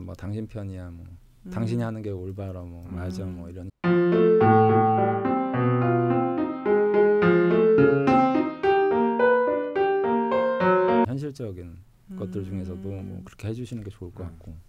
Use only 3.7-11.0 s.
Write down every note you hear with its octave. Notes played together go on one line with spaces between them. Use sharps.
F3
A3
A2
A2
G3
C4
B2
F4
C4
D#4
G#3
G#3
F3
A3
C#3
C4
D#4
G4
A#3
B4
D4
G4
A#3
C5
F#3
A#3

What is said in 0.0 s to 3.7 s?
뭐 당신 편이야 뭐 음. 당신이 하는 게 올바라 뭐 맞아 음. 뭐 이런